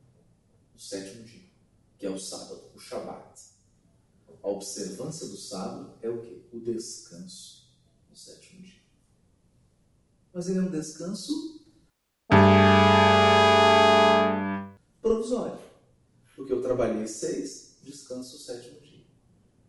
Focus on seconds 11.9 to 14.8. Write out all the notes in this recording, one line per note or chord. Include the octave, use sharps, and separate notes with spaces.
G2 A3 G#4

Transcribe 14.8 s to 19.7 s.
provisório. Porque eu trabalhei seis, descanso o sétimo dia.